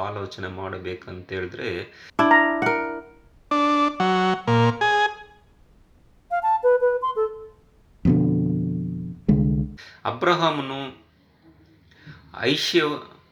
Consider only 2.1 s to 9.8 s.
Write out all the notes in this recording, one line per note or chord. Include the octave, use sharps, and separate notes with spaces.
D4 E4
A#5
A#4 F#5
D4
F#3
A#2
G#4
F5
A5
B4
B4
C6
A4
F2 B2 D3
C2 D3 G#3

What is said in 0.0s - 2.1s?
ಆಲೋಚನೆ ಮಾಡಬೇಕಂತೇಳಿದ್ರೆ